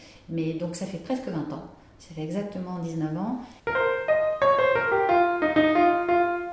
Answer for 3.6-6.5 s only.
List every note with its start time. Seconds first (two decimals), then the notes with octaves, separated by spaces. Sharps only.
3.67 A#4
3.75 C5
4.08 D#5
4.42 C#5
4.59 C5
4.75 A#4
4.92 G4
5.09 F4
5.42 D#4
5.56 D#4
5.75 F4
6.08 F4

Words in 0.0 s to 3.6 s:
Mais donc ça fait presque 20 ans, ça fait exactement 19 ans.